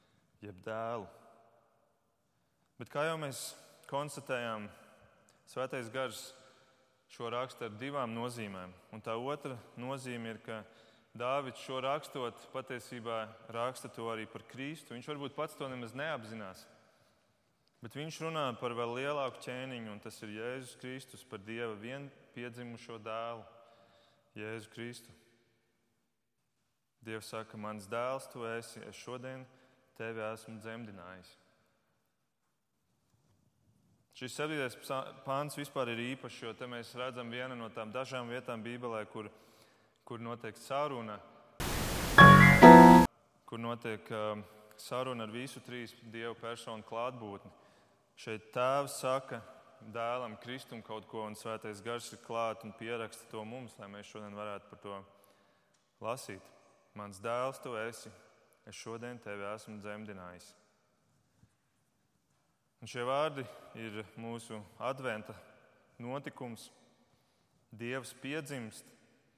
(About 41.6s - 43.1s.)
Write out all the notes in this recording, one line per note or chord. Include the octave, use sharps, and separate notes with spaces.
F#1 C#6 G#6
B6 C7
F3 B3 E4 B4 A#5 B6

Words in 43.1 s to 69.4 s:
kur notiek uh, saruna ar visu trīs dievu personu klātbūtni. Šeit tēvs saka dēlam, Kristum kaut ko, un svētais gars ir klāt un pieraksta to mums, lai mēs šodien varētu par to lasīt. Mans dēls, tu esi, es šodien tevi esmu dzemdinājis. Un šie vārdi ir mūsu adventa notikums. Dievs piedzimst,